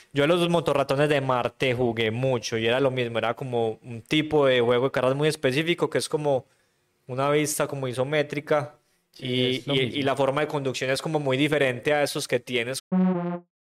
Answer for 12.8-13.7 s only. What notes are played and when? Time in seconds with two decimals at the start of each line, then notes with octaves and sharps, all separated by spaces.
12.92 F#3
13.14 F3